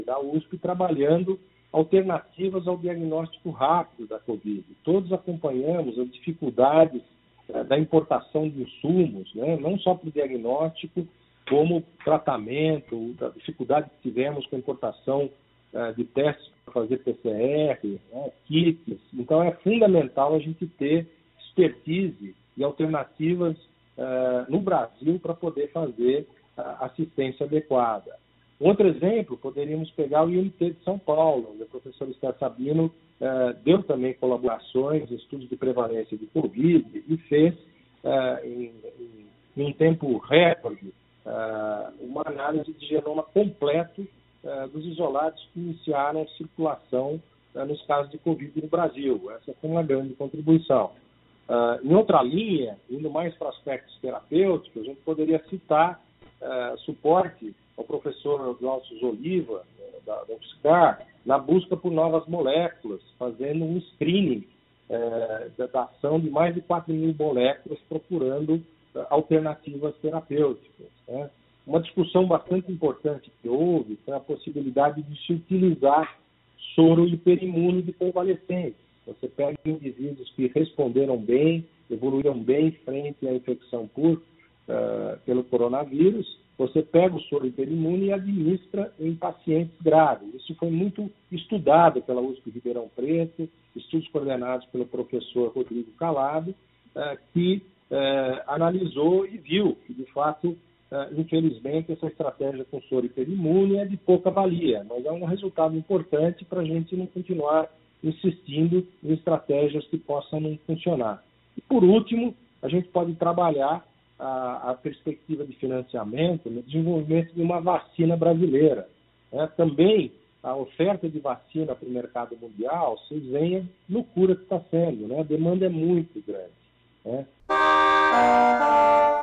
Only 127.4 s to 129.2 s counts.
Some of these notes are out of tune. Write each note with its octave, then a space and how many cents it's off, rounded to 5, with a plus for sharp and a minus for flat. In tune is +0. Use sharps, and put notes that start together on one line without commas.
D#4 +0 G4 +0 C#5 -45
B3 -30 D#4 -45 F5 +0
A3 +0 D4 +0 F5 -15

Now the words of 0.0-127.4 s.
da USP, trabalhando alternativas ao diagnóstico rápido da Covid. Todos acompanhamos as dificuldades eh, da importação de insumos, né? não só para o diagnóstico, como tratamento, da dificuldade que tivemos com a importação eh, de testes para fazer PCR, né? kits. Então, é fundamental a gente ter expertise e alternativas eh, no Brasil para poder fazer assistência adequada. Outro exemplo, poderíamos pegar o IMT de São Paulo, onde o professor Esther Sabino eh, deu também colaborações, estudos de prevalência de Covid e fez, eh, em, em, um tempo recorde, eh, uma análise de genoma completo dos isolados que iniciaram circulação nos casos de Covid no Brasil. Essa foi uma grande contribuição. Em outra linha, indo mais para aspectos terapêuticos, a gente poderia citar suporte ao professor Glaucio Oliva, da, da UFSCar, na busca por novas moléculas, fazendo um screening uh, da, ação de mais de 4 mil moléculas, procurando alternativas terapêuticas. Né? Uma discussão bastante importante que houve foi a possibilidade de se utilizar soro hiperimune de convalescentes você pega indivíduos que responderam bem, evoluíram bem frente à infecção por, uh, pelo coronavírus, você pega o soro hiperimune e administra em pacientes graves. Isso foi muito estudado pela USP Ribeirão Preto, estudos coordenados pelo professor Rodrigo Calado, uh, que uh, analisou e viu que, de fato, infelizmente, essa estratégia com soro hiperimune é de pouca valia, mas é um resultado importante para a gente não continuar insistindo em estratégias que possam não funcionar. E, por último, a gente pode trabalhar a, a perspectiva de financiamento no desenvolvimento de uma vacina brasileira. É, também a oferta de vacina para o mercado mundial se venha loucura que está sendo, né? a demanda é muito grande. Né?